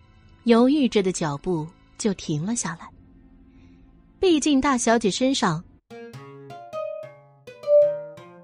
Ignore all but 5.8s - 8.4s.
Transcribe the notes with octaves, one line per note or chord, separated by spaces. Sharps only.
A#3
C#3
F4
D#5
C#3
B4
D5
D#3
F3